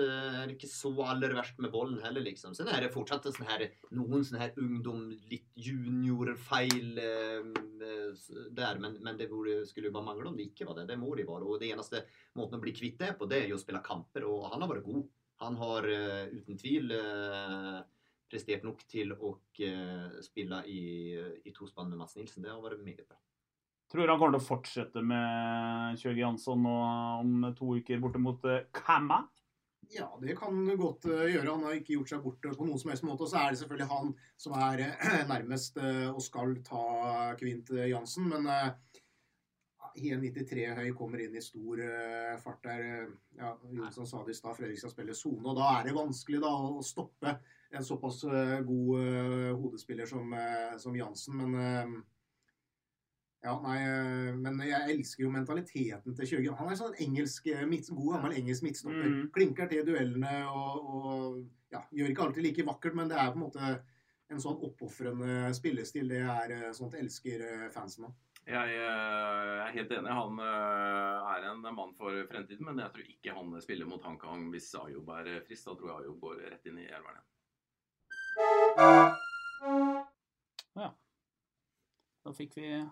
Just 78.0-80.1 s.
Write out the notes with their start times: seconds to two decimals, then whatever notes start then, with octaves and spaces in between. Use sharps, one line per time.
78.11 G6
78.38 G#4 A4 E5
78.77 D#3 E4 C#5 F5 F#5 D6
79.06 F6
79.62 C#4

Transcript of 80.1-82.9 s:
Ja. Da fikk vi